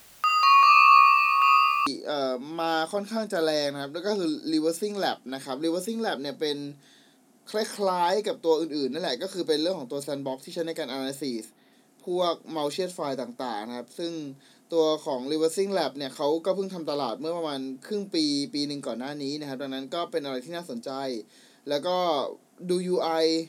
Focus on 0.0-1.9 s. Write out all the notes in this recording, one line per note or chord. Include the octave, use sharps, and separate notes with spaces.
D#6
C#6
D6
D#6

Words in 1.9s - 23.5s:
เอ่อมาค่อนข้างจะแรงนะครับแล้วก็คือ reversing lab นะครับ reversing lab เนี่ยเป็น คล้ายๆกับตัวอื่นๆ นั่นแหละก็คือเป็นเรื่องของตัว sandbox ที่ใช้ในการ analysis พวก malicious file ต่างๆ นะครับ ซึ่ง ตัวของ ReversingLabs เนี่ยเขาก็เพิ่งทำตลาดเมื่อประมาณครึ่งปี ปีหนึ่งก่อนหน้านี้นะครับ ดังนั้นก็เป็นอะไรที่น่าสนใจแล้วก็ ดู UI